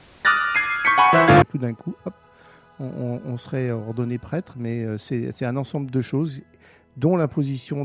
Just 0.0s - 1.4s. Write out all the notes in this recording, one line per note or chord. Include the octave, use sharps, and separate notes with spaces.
D6 D#6 F6 F#6 A6 A#6
G#6 C7 D#7
C#6 G6 B6 C#7
F#5 G#5 B5 C#6
E3 E4 C5 E5 F#6
G1 A2 D3 F4 F5 G#6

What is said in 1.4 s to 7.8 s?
tout d'un coup, on, serait ordonné prêtre, mais euh, c'est un ensemble de choses dont l'imposition